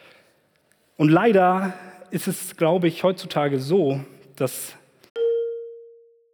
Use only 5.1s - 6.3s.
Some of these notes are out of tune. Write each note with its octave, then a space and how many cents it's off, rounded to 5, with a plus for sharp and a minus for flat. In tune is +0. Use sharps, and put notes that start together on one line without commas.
A#4 -5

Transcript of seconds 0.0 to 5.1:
Und leider ist es, glaube ich, heutzutage so, dass